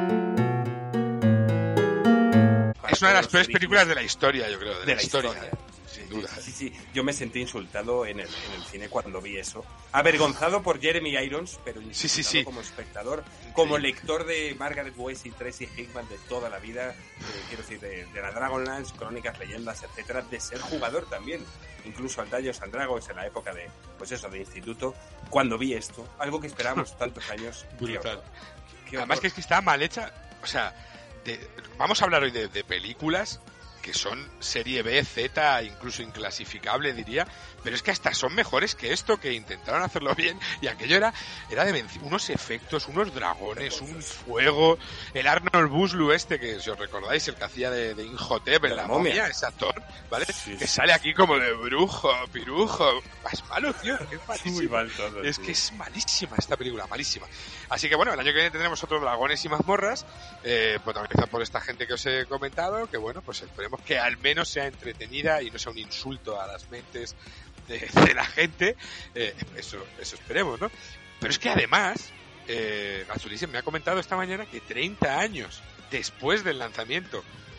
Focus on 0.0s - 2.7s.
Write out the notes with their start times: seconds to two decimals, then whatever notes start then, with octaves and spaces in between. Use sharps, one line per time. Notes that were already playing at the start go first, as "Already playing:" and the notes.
Already playing: F#3 F4
0.09 A3
0.37 B2
0.65 B2
0.93 A#3 F#4
1.22 A2
1.49 E3
1.77 G3 G#4
2.05 A#3
2.32 A2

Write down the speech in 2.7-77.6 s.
Es una de las peores películas de la historia, yo creo. De, de la, historia. Sin duda. Sí, sí, yo me sentí insultado en el, en el cine cuando vi eso. Avergonzado por Jeremy Irons, pero insultado Sí, sí, sí. como espectador, como lector de Margaret Weiss y Tracy Hickman de toda la vida, eh, quiero decir, de, de la Dragonlance, Crónicas, Leyendas, etcétera, de ser jugador también, incluso al Dungeons and Dragons en la época de, pues eso, de instituto, cuando vi esto, algo que esperábamos tantos años. Brutal. Además que es que está mal hecha. O sea, de- vamos a hablar hoy de, de películas que son serie B, Z, incluso inclasificable diría, pero es que hasta son mejores que esto, que intentaron hacerlo bien, y aquello era, era de unos efectos, unos dragones, un fuego, el Arnold Buslu este, que si os recordáis, el que hacía de, de Inhotep en la la momia, momia. ese actor, ¿vale? Sí, que sí. sale aquí como de brujo, pirujo, más malo, tío, es malísimo. Muy mal todo, Es tío. que es malísima esta película, malísima. Así que bueno, el año que viene tendremos otros dragones y mazmorras, eh, por esta gente que os he comentado, que bueno, pues esperemos que al menos sea entretenida y no sea un insulto a las mentes de, de la gente. Eh, eso, eso esperemos, ¿no? Pero es que además, eh, me ha comentado esta mañana que 30 años después del lanzamiento